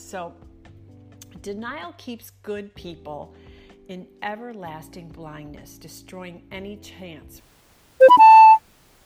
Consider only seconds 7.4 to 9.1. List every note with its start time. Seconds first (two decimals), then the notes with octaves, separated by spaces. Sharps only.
8.01 C5
8.10 B5
8.18 A5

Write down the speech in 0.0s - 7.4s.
So, denial keeps good people in everlasting blindness, destroying any chance